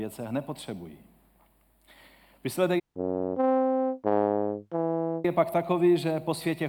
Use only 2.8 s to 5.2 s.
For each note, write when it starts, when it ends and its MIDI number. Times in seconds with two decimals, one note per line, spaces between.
2.97 3.34 42
3.37 3.91 60
4.05 4.56 44
4.73 5.18 52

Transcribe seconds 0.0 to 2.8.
věcech nepotřebují. Výsledek